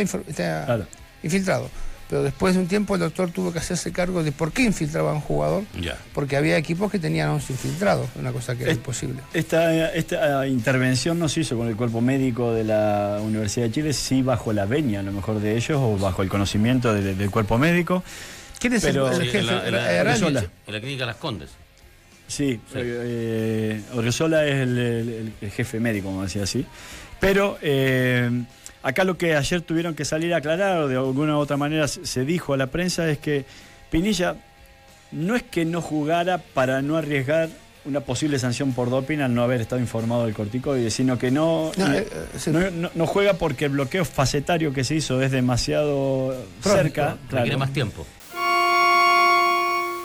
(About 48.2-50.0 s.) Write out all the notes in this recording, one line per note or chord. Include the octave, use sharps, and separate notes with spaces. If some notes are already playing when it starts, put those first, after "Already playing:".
F4 C#6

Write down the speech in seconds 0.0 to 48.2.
está Claro. infiltrado. Pero después de un tiempo el doctor tuvo que hacerse cargo de por qué infiltraba a un jugador, Ya. porque había equipos que tenían 11 infiltrados, una cosa que era Es- imposible. Esta, esta intervención no se hizo con el cuerpo médico de la Universidad de Chile, sí bajo la veña, a lo mejor de ellos, o bajo el conocimiento de- del cuerpo médico. ¿Quién es Pero- el, jefe? en la- en la- en la- clínica Las Condes. Sí, Sí. eh, es el, el- el jefe médico, como decía así. Pero eh, acá lo que ayer tuvieron que salir a aclarar, o de alguna u otra manera se dijo a la prensa, es que Pinilla no es que no jugara para no arriesgar una posible sanción por doping al no haber estado informado del corticoide, sino que no, No, no, eh, sí. no- no juega porque el bloqueo facetario que se hizo es demasiado Pronto, cerca. Requiere más tiempo.